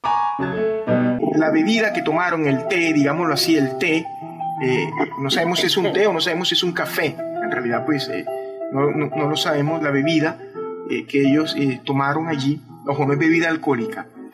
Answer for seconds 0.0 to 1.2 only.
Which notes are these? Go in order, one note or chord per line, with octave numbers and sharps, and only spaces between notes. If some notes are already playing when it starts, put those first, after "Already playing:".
G#5 A#5 B5 C#6 D6
C#3 F#3 A5 G#6
A3 A4
B2 G3 B3 D#4